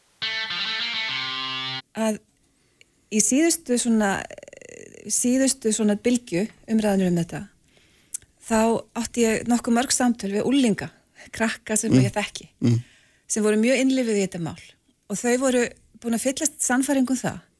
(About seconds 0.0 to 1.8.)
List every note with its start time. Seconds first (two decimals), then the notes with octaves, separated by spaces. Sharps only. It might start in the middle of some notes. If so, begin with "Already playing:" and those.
0.23 A3
0.51 F3
0.58 G3
0.66 A3
0.81 A#3
0.94 A3
1.09 C3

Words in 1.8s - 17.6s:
að í síðustu svona, síðustu svona bylgju umræðanur um þetta, þá átti ég nokkuð mörg samtöl við úlinga, krakka sem ég þekki, sem voru mjög innlifið í þetta mál. Og þau voru búin að fyllast sannfæringum það